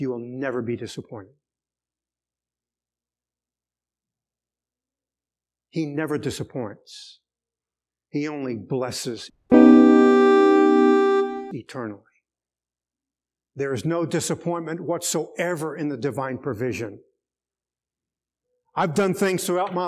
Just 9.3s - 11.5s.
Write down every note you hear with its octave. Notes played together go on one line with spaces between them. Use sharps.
B3 C#4 D#4 G4